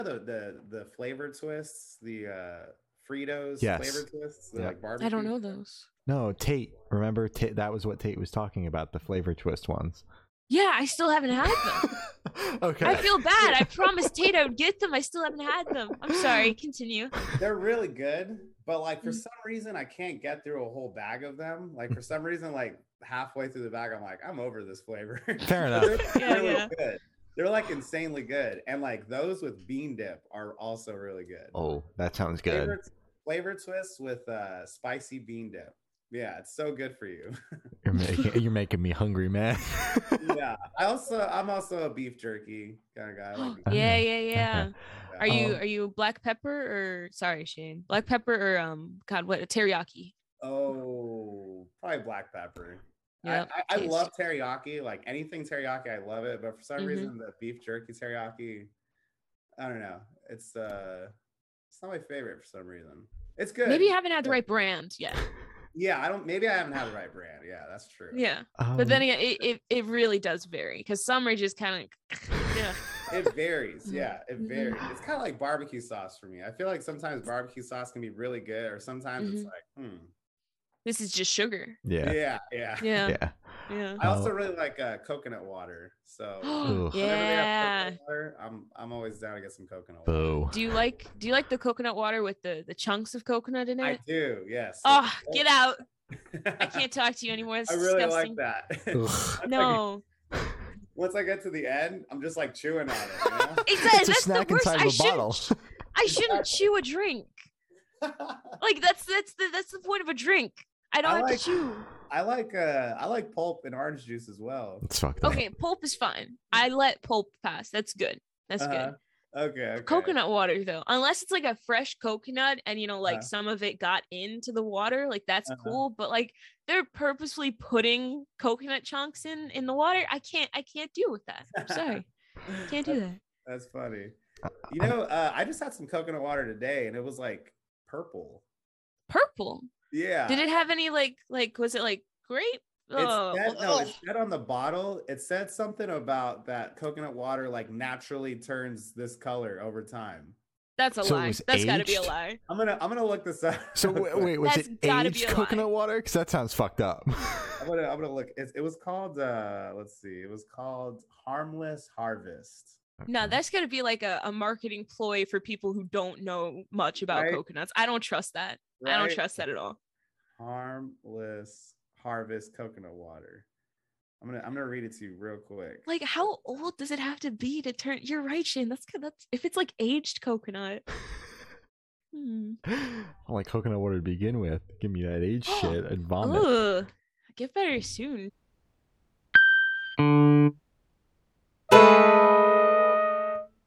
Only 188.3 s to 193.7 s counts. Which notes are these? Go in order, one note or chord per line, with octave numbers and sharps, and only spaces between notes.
G6
D3
G#3 A3 G#4 A4 B4 D#5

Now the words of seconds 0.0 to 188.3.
the the the flavor twists, the uh, Fritos Yes. flavor twists. They're Yeah. like barbecue. I don't know those. No, Tate. Remember, Tate, that was what Tate was talking about the flavor twist ones. Yeah, I still haven't had them. okay. I feel bad. I promised Tate I would get them. I still haven't had them. I'm sorry. Continue. They're really good, but like for Mm. some reason I can't get through a whole bag of them. Like for some reason, like halfway through the bag, I'm like, I'm over this flavor. Fair enough. They're Yeah, really yeah. good. They're like insanely good, and like those with bean dip are also really good. Oh, that sounds good. Flavor, flavor twists with uh, spicy bean dip. Yeah, it's so good for you. You're making you're making me hungry, man. yeah, I also I'm also a beef jerky kind of guy. Like yeah, yeah, yeah. jerky. Are you Um, are you black pepper or sorry, Shane? Black pepper or um God what a teriyaki? Oh, probably black pepper. Yep, I, I, I love teriyaki. Like anything teriyaki, I love it. But for some Mhm. reason, the beef jerky teriyaki, I don't know. It's uh, it's not my favorite for some reason. It's good. Maybe you haven't had the right brand yet. yeah, I don't. Maybe I haven't had the right brand. Yeah, that's true. Yeah. Um, But then again, it, it, it really does vary because some are just kind of yeah. It varies. Yeah, it Mhm. varies. It's kind of like barbecue sauce for me. I feel like sometimes barbecue sauce can be really good, or sometimes it's Mhm. like, hmm. This is just sugar. yeah, Yeah, yeah. Yeah. yeah. Yeah. I also Oh. really like uh, coconut water. So whenever they have yeah. coconut water, I'm I'm always down to get some coconut water. Boo. Do you like do you like the coconut water with the the chunks of coconut in it? I do. Yes. Oh, get out. I can't talk to you anymore. It's I really disgusting. like that. Ugh. Once I No. get- once I get to the end, I'm just like chewing on it. You know? Exactly. It's a That's snack the worst. inside I of a shouldn't bottle. I shouldn't chew a drink. Like that's that's the that's the point of a drink. I don't I have like- to chew. I like uh I like pulp and orange juice as well. It's fucked up. Okay, pulp is fine. I let pulp pass. That's good. That's Uh-huh. good. Okay, okay. Coconut water though, unless it's like a fresh coconut and you know, like Uh-huh. some of it got into the water, like that's Uh-huh. cool. But like they're purposefully putting coconut chunks in in the water. I can't. I can't deal with that. I'm sorry. Can't do that. That's funny. Uh, You know, uh, I just had some coconut water today, and it was like purple. Purple. Yeah. Did it have any like like was it like grape? It Oh, said, no, it ugh. said on the bottle. It said something about that coconut water like naturally turns this color over time. that's a So lie. was That's got to be a lie. I'm gonna I'm gonna look this up. So wait, wait was That's it aged a lie. coconut water? Because that sounds fucked up. I'm gonna I'm gonna look. It, it was called uh let's see. It was called Harmless Harvest. No, that's gonna be like a, a marketing ploy for people who don't know much about Right. coconuts. I don't trust that. I don't trust that at all. Harmless Harvest coconut water. I'm gonna I'm gonna read it to you real quick. Like, how old does it have to be to turn? You're right, Shane. That's good. That's if it's like aged coconut. Hmm. I like coconut water to begin with. Give me that age shit and vomit. Ugh. Get better soon,